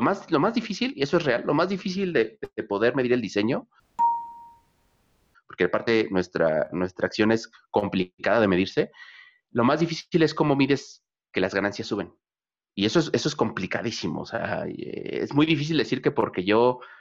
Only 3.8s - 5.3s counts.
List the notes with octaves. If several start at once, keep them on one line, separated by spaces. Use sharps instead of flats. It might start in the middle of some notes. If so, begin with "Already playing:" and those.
A#5